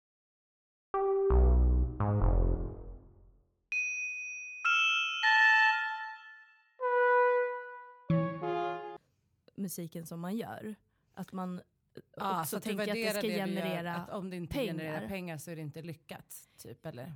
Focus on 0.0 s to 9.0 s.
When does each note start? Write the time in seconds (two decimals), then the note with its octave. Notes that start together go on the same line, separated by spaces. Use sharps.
0.94 G4
1.30 B1
2.00 G#2
2.22 F1
3.72 D#7
4.65 E6 F6 E7
5.23 A5 A#6
6.82 B4
8.10 E3 C#5
8.42 F4 G#4